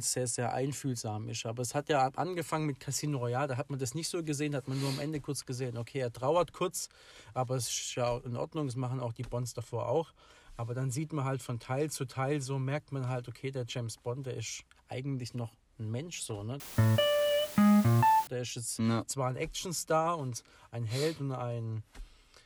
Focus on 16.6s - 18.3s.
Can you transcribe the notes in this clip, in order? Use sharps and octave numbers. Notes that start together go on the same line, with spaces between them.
A2
D5
G#3
A#2
A5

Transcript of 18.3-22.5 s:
Der ist jetzt ja. zwar ein Actionstar und ein Held und ein